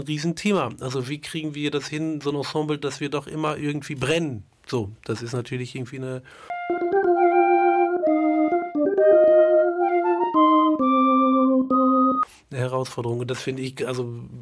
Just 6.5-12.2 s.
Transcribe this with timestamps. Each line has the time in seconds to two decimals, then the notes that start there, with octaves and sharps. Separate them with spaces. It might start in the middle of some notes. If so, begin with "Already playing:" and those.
Already playing: F5
6.70 F4
6.81 F4
6.92 G4
7.04 F4
7.15 G5
7.23 F5
7.31 G5
8.02 D#5
8.07 D#4 F5
8.52 F4
8.75 D4
8.86 G4
8.97 G4 D#5
9.13 F4
9.28 F4
9.80 G5
9.88 F5
10.04 A5
10.19 A#5
10.34 D#4 C6
10.79 C4 D6
11.70 C4 D#6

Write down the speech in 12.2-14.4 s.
eine Herausforderung. Und das finde ich, also